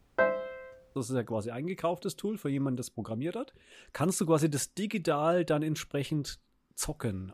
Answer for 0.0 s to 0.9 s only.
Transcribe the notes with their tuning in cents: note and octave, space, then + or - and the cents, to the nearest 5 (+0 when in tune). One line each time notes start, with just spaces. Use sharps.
C5 -10 E5 -10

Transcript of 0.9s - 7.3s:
Das ist ja quasi eingekauftes Tool für jemanden, das programmiert hat. Kannst du quasi das digital dann entsprechend zocken.